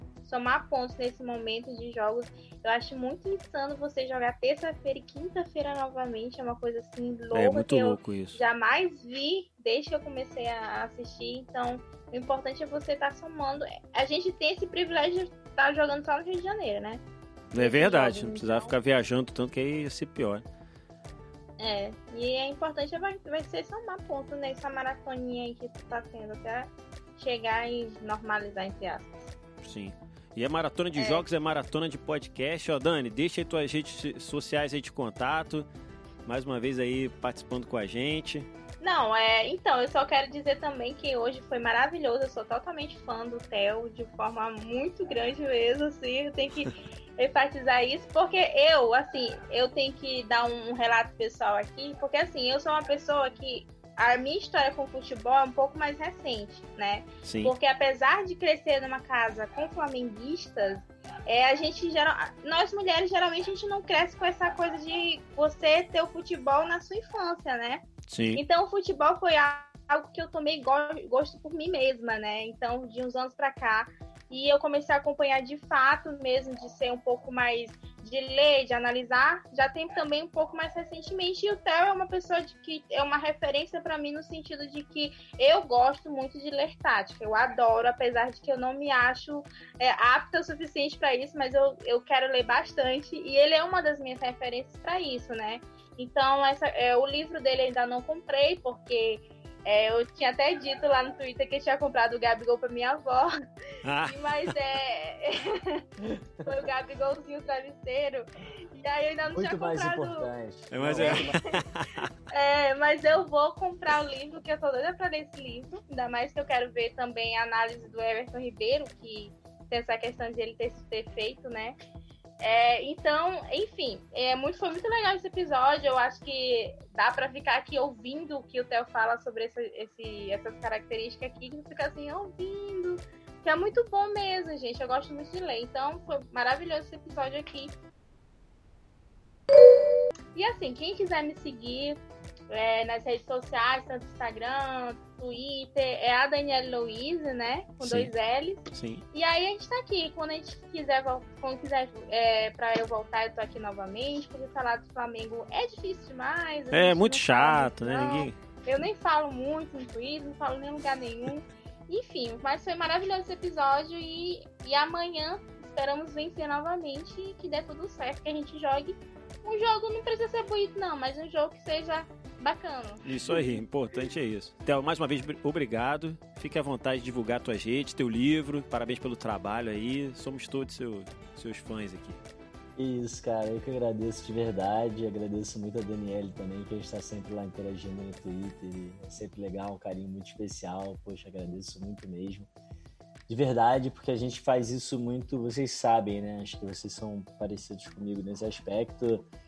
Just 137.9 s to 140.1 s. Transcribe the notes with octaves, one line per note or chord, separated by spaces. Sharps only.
B4 C#5 D5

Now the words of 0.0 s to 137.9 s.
somar pontos nesse momento de jogos. Eu acho muito insano você jogar terça-feira e quinta-feira novamente. É uma coisa assim louca é muito louco eu isso. jamais vi desde que eu comecei a assistir. Então, o importante é você estar tá somando. A gente tem esse privilégio de estar tá jogando só no Rio de Janeiro, né? É verdade, não precisava ficar viajando tanto que aí ia ser pior. É, e é importante vai, vai ser somar ponto nessa maratoninha aí que tu tá tendo até chegar e normalizar, entre aspas. Sim. E a maratona de é. jogos é maratona de podcast. Ó, Dani, deixa aí tuas redes sociais aí de contato. Mais uma vez aí participando com a gente. Não, é. Então, eu só quero dizer também que hoje foi maravilhoso. Eu sou totalmente fã do Theo, de forma muito grande mesmo, assim. Eu tenho que enfatizar isso, porque eu, assim, eu tenho que dar um relato pessoal aqui, porque assim, eu sou uma pessoa que a minha história com o futebol é um pouco mais recente, né? Sim. Porque apesar de crescer numa casa com flamenguistas, é, a gente geral, nós mulheres geralmente a gente não cresce com essa coisa de você ter o futebol na sua infância, né? Sim. Então o futebol foi algo que eu tomei gosto por mim mesma, né? Então de uns anos para cá e eu comecei a acompanhar de fato mesmo, de ser um pouco mais de ler, de analisar, já tem também um pouco mais recentemente. E o Theo é uma pessoa de que é uma referência para mim no sentido de que eu gosto muito de ler tática. Eu adoro, apesar de que eu não me acho é, apta o suficiente para isso, mas eu, eu quero ler bastante. E ele é uma das minhas referências para isso, né? Então, essa, é, o livro dele ainda não comprei, porque é, eu tinha até dito lá no Twitter que eu tinha comprado o Gabigol pra minha avó. Ah. Mas é. foi o Gabigolzinho travesseiro. E aí eu ainda não Muito tinha comprado. Mais importante. É, mas, é... é, mas eu vou comprar o livro, que eu tô doida pra ler esse livro. Ainda mais que eu quero ver também a análise do Everton Ribeiro, que tem essa questão de ele ter, ter feito, né? É, então, enfim, é muito, foi muito legal esse episódio. Eu acho que dá para ficar aqui ouvindo o que o Theo fala sobre esse, essas características aqui, que fica assim, ouvindo. Que é muito bom mesmo, gente. Eu gosto muito de ler. Então, foi maravilhoso esse episódio aqui.